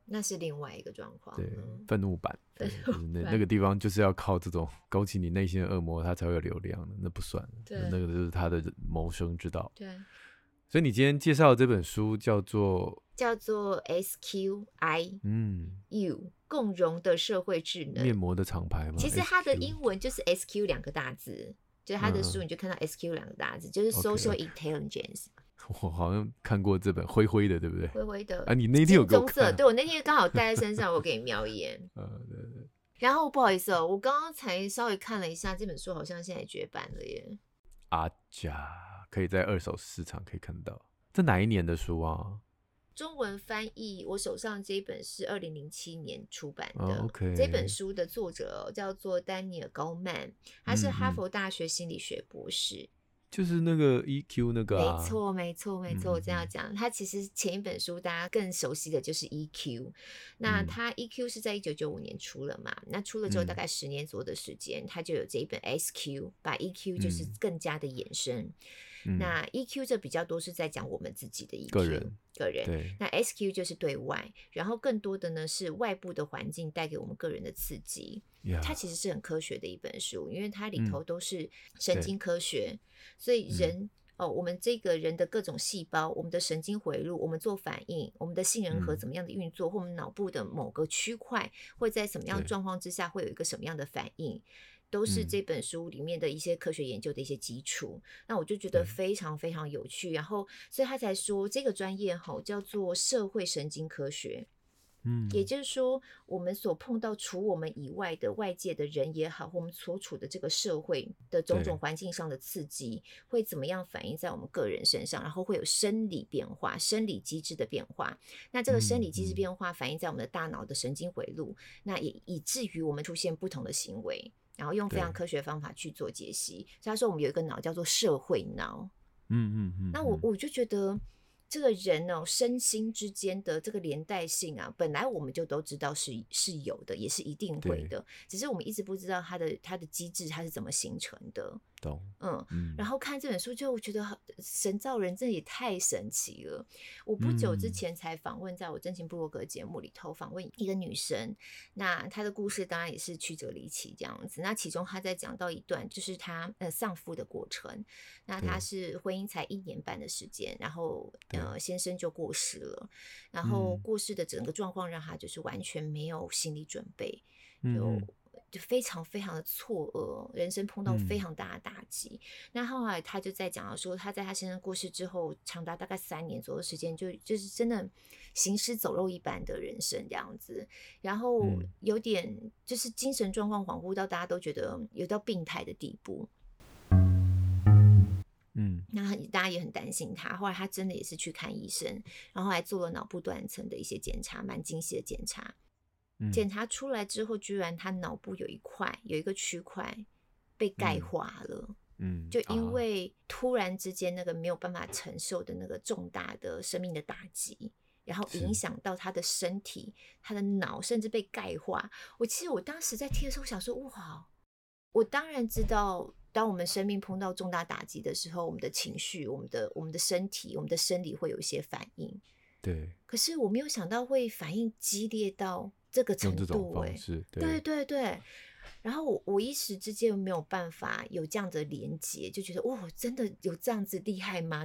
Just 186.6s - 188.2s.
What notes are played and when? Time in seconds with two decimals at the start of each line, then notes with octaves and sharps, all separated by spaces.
186.92 F#2
187.67 G#2
187.97 F#2